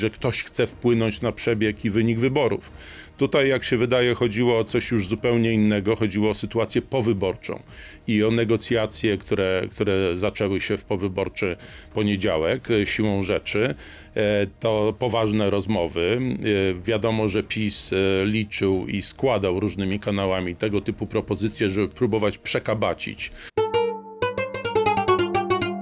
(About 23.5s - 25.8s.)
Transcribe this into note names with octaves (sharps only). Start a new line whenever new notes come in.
A4
A#4
B4
C5
C5
A#4
A4
G#4
G4
F#4
F4
G4
F#4
F4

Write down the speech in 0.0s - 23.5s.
że ktoś chce wpłynąć na przebieg i wynik wyborów. Tutaj, jak się wydaje, chodziło o coś już zupełnie innego. Chodziło o sytuację powyborczą i o negocjacje, które, które zaczęły się w powyborczy poniedziałek e, siłą rzeczy. E, To poważne rozmowy. E, Wiadomo, że PiS liczył i składał różnymi kanałami tego typu propozycje, żeby próbować przekabacić